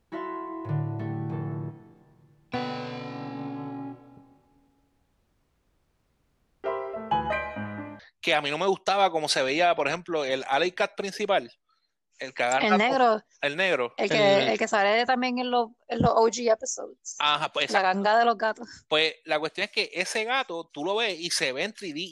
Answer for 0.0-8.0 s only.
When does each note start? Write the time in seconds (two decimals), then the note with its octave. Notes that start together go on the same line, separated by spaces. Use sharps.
0.12 E4 F#4 A4 E5 F5 C6
0.64 A2 D3
0.99 A3 G4
1.29 F1 A4
2.54 B2 D3 B3 C#4 G5
6.64 G4 A#4 C5 E5 B5 C6
6.93 A3 E5
7.11 D2 E3 B4 G#5 B5 F#7
7.30 D5 D#5 C6 G6 B6 D7
7.56 G#2
7.78 D4